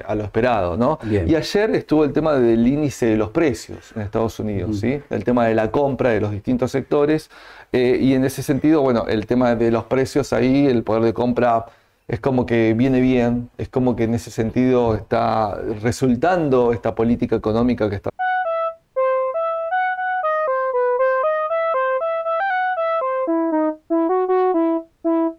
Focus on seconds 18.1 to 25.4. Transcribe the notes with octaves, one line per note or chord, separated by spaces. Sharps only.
F#5
E5
C5
E5
F#5
F#5
D#5
C5
B4
C5
D#5
E5
C5
E5
E5
G5
F#5
E5
C5
E4
D#4
E4
F#4
F#4
E4
E4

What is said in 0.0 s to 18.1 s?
a lo esperado, ¿no? Bien. Y ayer estuvo el tema del índice de los precios en Estados Unidos, ¿sí? El tema de la compra de los distintos sectores. eh, y en ese sentido, bueno, el tema de los precios ahí, el poder de compra es como que viene bien, es como que en ese sentido está resultando esta política económica que está